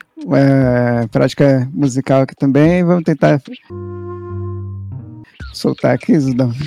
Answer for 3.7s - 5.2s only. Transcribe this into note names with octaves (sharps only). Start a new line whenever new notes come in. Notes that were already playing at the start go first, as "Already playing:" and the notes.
Already playing: G2 F4
G2
C3
A#2 D#4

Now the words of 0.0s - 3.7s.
é, prática musical aqui também. Vamos tentar